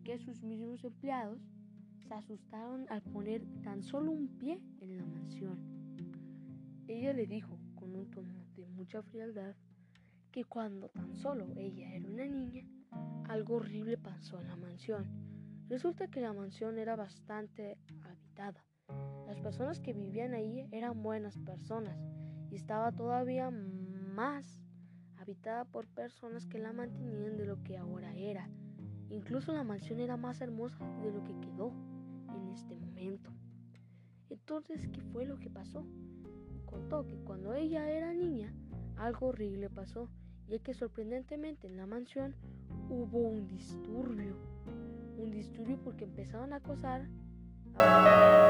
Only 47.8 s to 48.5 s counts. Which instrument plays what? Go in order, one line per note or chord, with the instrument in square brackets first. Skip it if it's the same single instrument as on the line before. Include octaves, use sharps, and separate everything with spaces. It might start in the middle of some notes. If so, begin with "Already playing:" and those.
Already playing: [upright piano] G#2 F#3 C#5 E5
D#5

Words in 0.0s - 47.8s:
qué sus mismos empleados se asustaron al poner tan solo un pie en la mansión. Ella le dijo con un tono de mucha frialdad que cuando tan solo ella era una niña, algo horrible pasó en la mansión. Resulta que la mansión era bastante habitada. Las personas que vivían ahí eran buenas personas estaba todavía más habitada por personas que la mantenían de lo que ahora era. Incluso la mansión era más hermosa de lo que quedó en este momento. Entonces, ¿qué fue lo que pasó? Contó que cuando ella era niña, algo horrible pasó, y que sorprendentemente en la mansión hubo un disturbio. Un disturbio porque empezaron a acosar, a